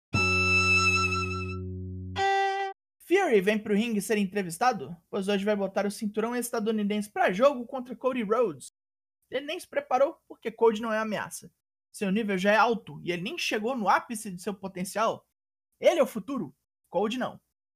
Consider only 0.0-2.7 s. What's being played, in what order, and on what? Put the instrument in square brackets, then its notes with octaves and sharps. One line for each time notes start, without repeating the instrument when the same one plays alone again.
[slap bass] F#2 [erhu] E6
[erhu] G4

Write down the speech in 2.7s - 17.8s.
Fury vem pro ringue ser entrevistado, pois hoje vai botar o cinturão estadunidense para jogo contra Cody Rhodes. Ele nem se preparou porque Cody não é ameaça. Seu nível já é alto e ele nem chegou no ápice de seu potencial. Ele é o futuro, Cody não.